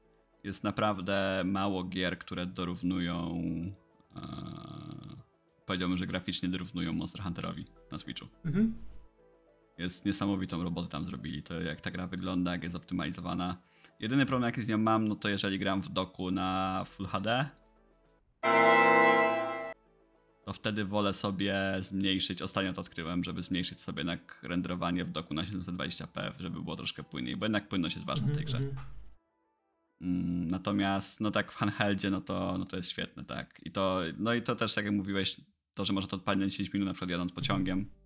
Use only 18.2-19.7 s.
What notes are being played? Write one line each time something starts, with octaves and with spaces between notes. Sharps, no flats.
A#2 E3 C4 E5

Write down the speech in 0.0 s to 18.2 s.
Jest naprawdę mało gier, które dorównują. E, powiedziałbym, że graficznie dorównują Monster Hunterowi na Switchu. Mhm. Jest niesamowitą robotę tam zrobili. To jak ta gra wygląda, jak jest optymalizowana. Jedyny problem, jaki z nią mam, no to jeżeli gram w doku na Full HD,